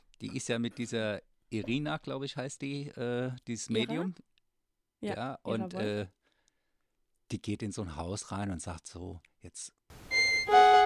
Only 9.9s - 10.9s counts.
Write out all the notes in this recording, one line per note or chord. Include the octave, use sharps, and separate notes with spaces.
C7
G#4 F#5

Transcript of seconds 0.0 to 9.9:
die ist ja mit dieser Irina, glaube ich, heißt die, äh, dieses? Medium. Ja, Ja, Ira und äh, die geht in so ein Haus rein und sagt so, jetzt,